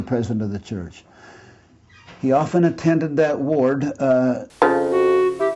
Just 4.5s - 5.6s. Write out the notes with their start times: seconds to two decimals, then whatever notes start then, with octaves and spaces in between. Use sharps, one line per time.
4.62 F2 C#3 F3
4.91 F#4
5.40 E4 G4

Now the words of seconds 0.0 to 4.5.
president of the church. He often attended that ward. Uh,